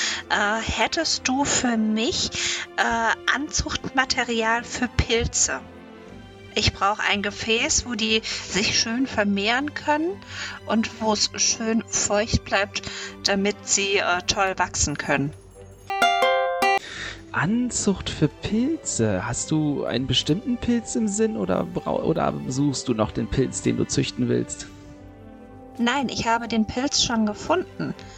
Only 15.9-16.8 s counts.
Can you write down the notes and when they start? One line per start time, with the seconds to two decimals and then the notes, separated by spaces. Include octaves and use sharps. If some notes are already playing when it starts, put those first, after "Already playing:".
Already playing: G4
16.02 F5
16.22 C5
16.62 G4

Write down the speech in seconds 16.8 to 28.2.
Anzucht für Pilze. Hast du einen bestimmten Pilz im Sinn oder, oder suchst du noch den Pilz, den du züchten willst? Nein, ich habe den Pilz schon gefunden.